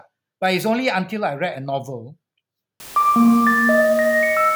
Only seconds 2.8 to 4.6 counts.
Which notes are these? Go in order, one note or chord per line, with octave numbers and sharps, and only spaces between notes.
D6
A#3
A6
D#5
A#6
C#7
E6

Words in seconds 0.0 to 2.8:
ah. But it's only until I read a novel,